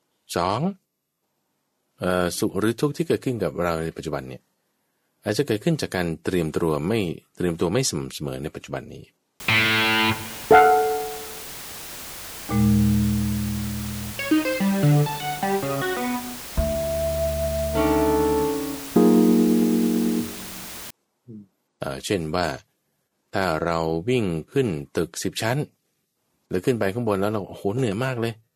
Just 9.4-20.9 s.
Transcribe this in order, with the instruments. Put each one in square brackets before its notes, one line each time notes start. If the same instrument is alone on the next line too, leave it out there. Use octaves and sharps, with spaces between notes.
[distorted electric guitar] A2
[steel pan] A4 F5 F#5
[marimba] D#2 A#2 G#3
[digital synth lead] C#5
D#4
C5
G3
D3
A5
F#5
G3
C#3
F#4
B3
[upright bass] D2 [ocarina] E5
[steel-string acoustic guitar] D#3 C#4 D4 [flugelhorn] A4
[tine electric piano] F#3 A#3 D#4 F4 G#4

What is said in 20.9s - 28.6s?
อืมเอ่อเช่นว่าถ้าเราวิ่งขึ้นตึกสิบชั้นหรือขึ้นไปข้างบนแล้วเราโอ้โหเหนื่อยมากเลย